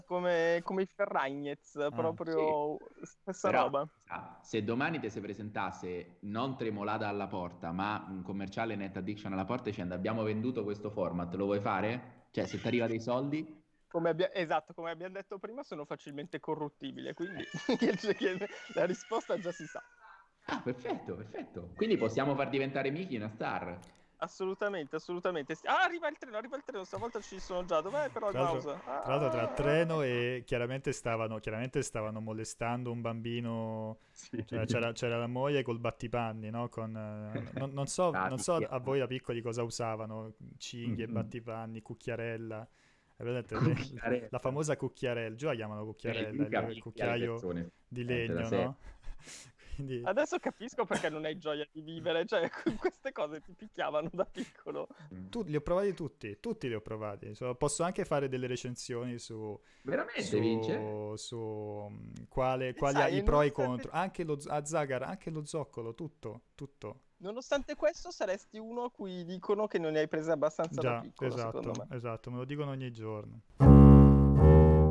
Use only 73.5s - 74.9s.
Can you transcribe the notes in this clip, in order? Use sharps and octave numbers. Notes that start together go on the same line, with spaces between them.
C#2
D#2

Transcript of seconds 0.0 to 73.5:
Come, come i Ferragnez, ah, proprio sì. stessa Però, roba. Se domani ti si presentasse non Tremolada alla porta, ma un commerciale Net Addiction alla porta dicendo abbiamo venduto questo format, lo vuoi fare? Cioè, se ti arriva dei soldi... Come abbia... Esatto, come abbiamo detto prima, sono facilmente corruttibile, quindi la risposta già si sa. Ah, perfetto, perfetto. Quindi possiamo far diventare Miki una star. Assolutamente, assolutamente. Ah, arriva il treno, arriva il treno, stavolta ci sono già. Dov'è però il mouse? Ah. Tra l'altro tra treno e chiaramente stavano, chiaramente stavano molestando un bambino, sì. cioè, c'era, c'era, la moglie col battipanni, no? Con, eh, non, non, so, ah, non so a voi da piccoli cosa usavano, cinghie, mm-hmm. battipanni, cucchiarella. Vedete, la famosa cucchiarella, giù la chiamano cucchiarella, il, il cucchiaio di legno, no? Quindi... Adesso capisco perché non hai gioia di vivere, cioè queste cose ti picchiavano da piccolo. Tu, li ho provati tutti, tutti li ho provati. So, posso anche fare delle recensioni su... Veramente, su, vince? Su um, quale, quali Sai, i pro e i contro. Anche lo, a Zagar, anche lo zoccolo, tutto, tutto. Nonostante questo, saresti uno a cui dicono che non ne hai prese abbastanza Già, da piccolo, esatto, me. esatto, me lo dicono ogni giorno.